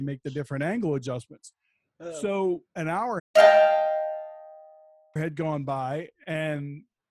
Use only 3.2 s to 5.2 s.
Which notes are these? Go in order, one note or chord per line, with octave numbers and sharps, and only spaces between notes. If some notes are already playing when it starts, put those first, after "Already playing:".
D#5 F5 G5 A5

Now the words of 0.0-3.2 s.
make the different angle adjustments. Uh, So an hour